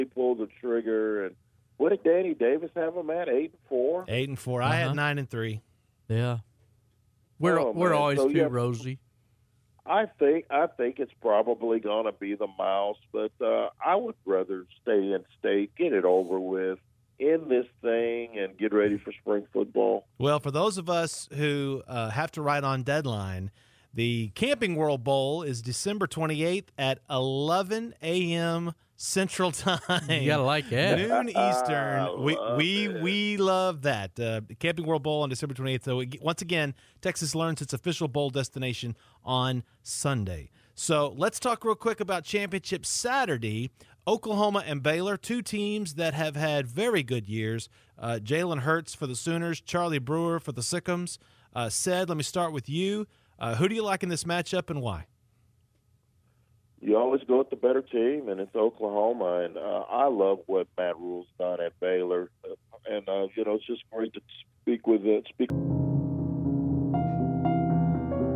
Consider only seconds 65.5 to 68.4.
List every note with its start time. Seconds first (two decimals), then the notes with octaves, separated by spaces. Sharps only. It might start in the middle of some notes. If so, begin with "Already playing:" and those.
Already playing: F1 E2 C#3 C5
65.69 F1
65.94 F1
66.19 E2
66.45 C#3
66.69 F1
66.94 E2 F5
67.20 C3
67.45 E3 F5
67.70 E2
67.94 E2
68.11 C#5
68.20 C3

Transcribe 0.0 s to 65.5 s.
pulled the trigger. And what did Danny Davis have him at? Eight and four. Eight and four. I had Uh-huh. nine and three. Yeah. We're Oh, we're man. always So, too yeah. rosy. I think I think it's probably going to be the mouse, but uh, I would rather stay in state, get it over with, end this thing, and get ready for spring football. Well, for those of us who uh, have to write on deadline, The Camping World Bowl is December 28th at 11 a.m. Central Time. You gotta like that. Noon Eastern. we love we it. we love that. Uh, Camping World Bowl on December 28th. So ag- once again, Texas learns its official bowl destination on Sunday. So let's talk real quick about Championship Saturday. Oklahoma and Baylor, two teams that have had very good years. Uh, Jalen Hurts for the Sooners, Charlie Brewer for the Sic 'ems. Uh, Ced, let me start with you. Uh, who do you like in this matchup and why? you always go with the better team, and it's Oklahoma. And uh, I love what Matt Rhule's done at Baylor, Uh, and uh, you know it's just great to speak with uh, speak